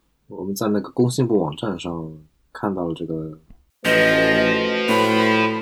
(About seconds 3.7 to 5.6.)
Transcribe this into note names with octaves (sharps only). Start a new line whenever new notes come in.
A1 F3 A3 F#4 B4 D#5
A2 B5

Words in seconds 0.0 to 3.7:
我们在那个工信部网站上看到了这个。